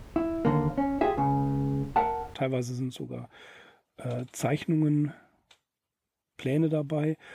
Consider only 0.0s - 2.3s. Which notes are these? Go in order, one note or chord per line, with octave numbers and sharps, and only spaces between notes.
E4
D#2 G#2 D3 A#3
C#4
F4 G4 G#4 E5
C#2 C#3
A#4 E5 F#5 A5